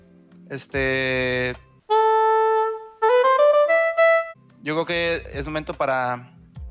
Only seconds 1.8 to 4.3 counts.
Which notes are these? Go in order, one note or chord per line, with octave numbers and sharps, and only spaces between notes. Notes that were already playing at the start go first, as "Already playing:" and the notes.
A4
A4
B4
C5
D5
D5
E5
E5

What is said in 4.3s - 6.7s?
yo creo que es momento para